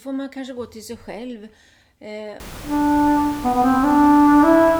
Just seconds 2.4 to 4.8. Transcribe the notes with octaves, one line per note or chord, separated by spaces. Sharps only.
D4
B3
B3
C4
D4
E4